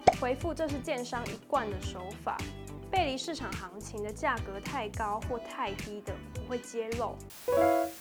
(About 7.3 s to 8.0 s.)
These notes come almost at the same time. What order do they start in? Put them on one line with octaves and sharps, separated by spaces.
B4 C#5 E4 F5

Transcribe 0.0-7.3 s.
回复这是建商一贯的手法，背离市场行情的价格太高或太低的不会揭露，